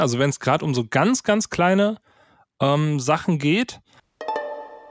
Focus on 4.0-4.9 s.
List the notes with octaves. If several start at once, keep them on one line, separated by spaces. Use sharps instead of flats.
D#5
A5
D5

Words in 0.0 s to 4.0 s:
Also wenn es gerade um so ganz, ganz kleine ähm, Sachen geht